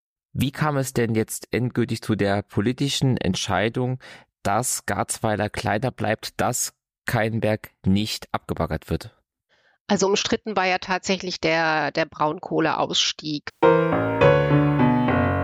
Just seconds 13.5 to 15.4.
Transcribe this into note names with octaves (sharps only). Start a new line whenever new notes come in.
E3 A#4 C5
A1
D2 B4 C#5
D3
B2
F#1